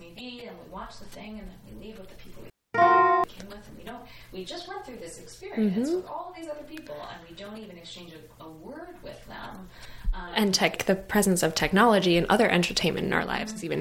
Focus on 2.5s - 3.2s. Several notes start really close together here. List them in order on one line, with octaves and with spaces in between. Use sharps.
A#4 F4 F#4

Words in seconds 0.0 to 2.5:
may be, and we watch the thing and then we leave with the people we